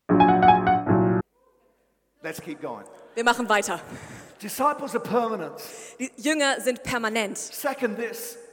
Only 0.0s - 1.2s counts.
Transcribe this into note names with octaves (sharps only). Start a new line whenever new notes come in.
A#1 A#2 F#3
G#5
F#5
F#5
G#5
F#5
C2 A#2 F#3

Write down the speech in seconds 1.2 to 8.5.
Let's keep going. Wir machen weiter. Disciples are permanent. Die Jünger sind permanent. Second, this